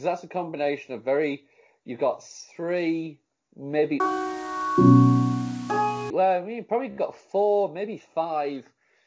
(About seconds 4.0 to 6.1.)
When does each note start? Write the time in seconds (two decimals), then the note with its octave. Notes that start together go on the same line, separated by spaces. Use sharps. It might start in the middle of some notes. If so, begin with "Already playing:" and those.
Already playing: D#4 F#4
4.78 B2 F#3 C#4
5.70 G#4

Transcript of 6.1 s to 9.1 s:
Well, I mean, you've probably got four, maybe five